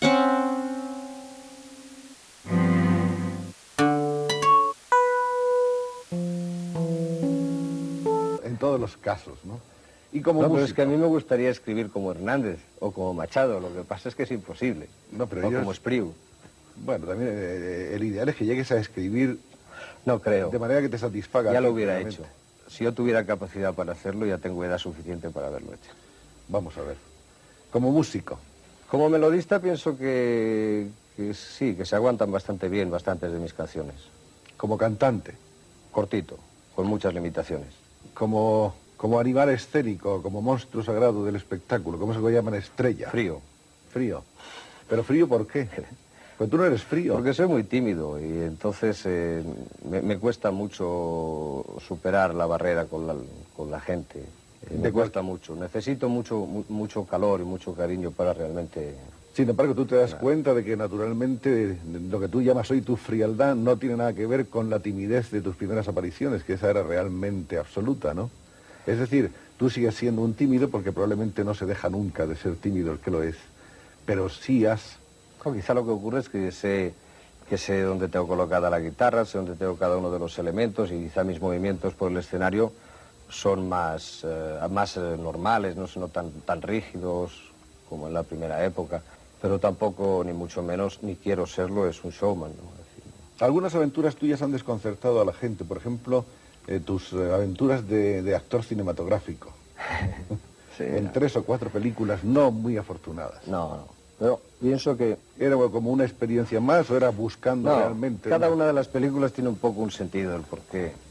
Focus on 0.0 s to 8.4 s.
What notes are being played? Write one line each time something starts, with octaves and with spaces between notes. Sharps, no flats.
C4 C#4 F#5
G2 F3 B3 C4
D3
B5
C#5
B4
F3
E3
C#4
A4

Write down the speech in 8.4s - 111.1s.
to- en todos los casos, ¿no? Y como No, pero es que a mí me gustaría escribir como Hernández o como Machado, lo que pasa es que es imposible. No, pero o ellos- como Espriu. bueno, también eh, el ideal es que llegues a escribir No creo. de manera que te satisfaga. Ya lo hubiera hecho. Si yo tuviera capacidad para hacerlo, ya tengo edad suficiente para haberlo hecho. Vamos a ver. Como músico, Como melodista pienso que, que sí, que se aguantan bastante bien bastantes de mis canciones. como cantante, Cortito, con muchas limitaciones. como, como animal escénico, como monstruo sagrado del espectáculo, ¿cómo se lo llaman? Estrella. Frío. Frío. ¿Pero frío por qué? Pues tú no eres frío. Porque soy muy tímido y entonces eh, me, me cuesta mucho superar la barrera con la, con la gente. Eh, ¿De me cuesta mucho. Necesito mucho, mu- mucho calor y mucho cariño para realmente... Sin embargo, tú te das cuenta de que naturalmente lo que tú llamas hoy tu frialdad no tiene nada que ver con la timidez de tus primeras apariciones, que esa era realmente absoluta, ¿no? Es decir, tú sigues siendo un tímido porque probablemente no se deja nunca de ser tímido el que lo es, pero sí has... Quizá lo que ocurre es que sé, que sé dónde tengo colocada la guitarra, sé dónde tengo cada uno de los elementos y quizá mis movimientos por el escenario son más, eh, más eh, normales, no son tan, tan rígidos como en la primera época, pero tampoco, ni mucho menos, ni quiero serlo, es un showman. ¿no? Algunas aventuras tuyas han desconcertado a la gente, por ejemplo, eh, tus aventuras de, de actor cinematográfico, sí, en no, tres o cuatro películas no muy afortunadas. no, no. Pero pienso que ¿Era como una experiencia más o era buscando No, realmente? cada una de las películas tiene un poco un sentido, el porqué.